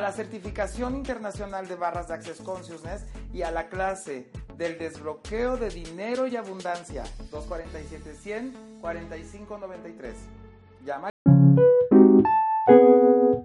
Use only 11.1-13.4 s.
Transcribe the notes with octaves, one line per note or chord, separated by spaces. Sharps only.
C#3 F3 C#4
B4
G#3 C4 D#4 F#4 G4
A5
B3 C4 G#4 B4 F#5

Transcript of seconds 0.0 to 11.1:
la certificación internacional de barras de Access Consciousness y a la clase del desbloqueo de dinero y abundancia 247 100 4593. Llama